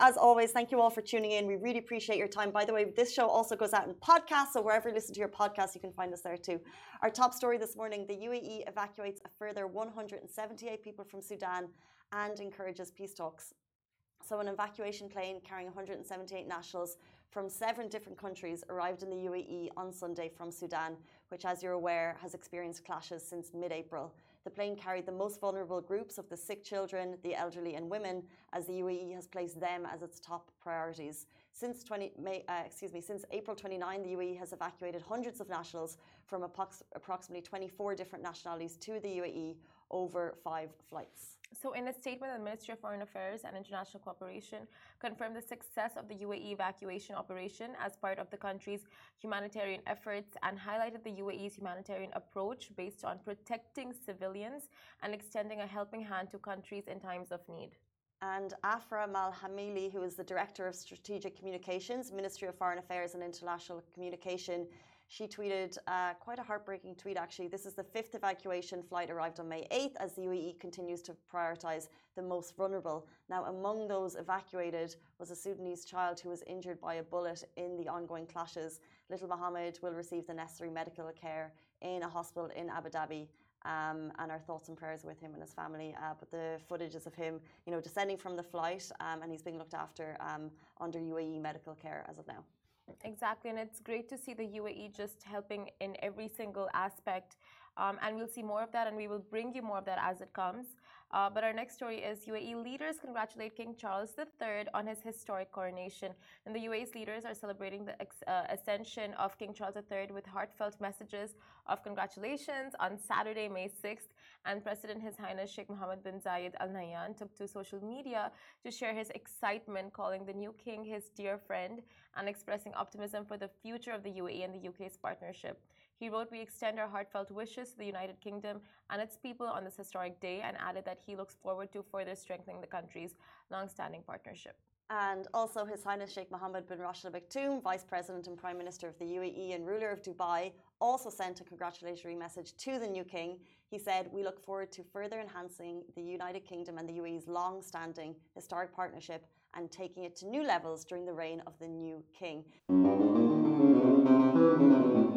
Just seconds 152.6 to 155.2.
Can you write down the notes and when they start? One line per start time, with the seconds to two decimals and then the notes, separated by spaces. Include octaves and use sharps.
152.69 F#2
152.84 G2
152.99 G#2
153.15 A#2
153.29 D#3
153.44 D3
153.59 C#3
153.73 B2
153.81 C3
153.89 C#3
154.05 C3
154.19 C3
154.35 E3
154.49 D#3
154.59 C#3
154.70 C3
154.80 B2
154.95 A2